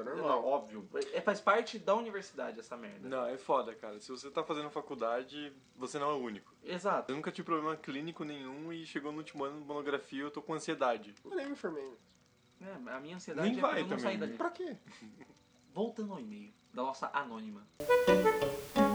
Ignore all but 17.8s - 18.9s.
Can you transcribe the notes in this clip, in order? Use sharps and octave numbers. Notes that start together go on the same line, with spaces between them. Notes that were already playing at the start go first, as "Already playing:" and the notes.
Already playing: D3
B4
F#3 B3 D4 B4
A4
C#3
G#3 B3 C#4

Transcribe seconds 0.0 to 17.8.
é Não, normal. óbvio. É, faz parte da universidade essa merda. Não, é foda, cara. Se você tá fazendo faculdade, você não é o único. Exato. Eu nunca tive problema clínico nenhum e chegou no último ano de monografia eu tô com ansiedade. Eu nem me informei. É, a minha ansiedade Nem é vai eu não também, sair né? dali. Pra quê? Voltando ao e-mail da nossa anônima.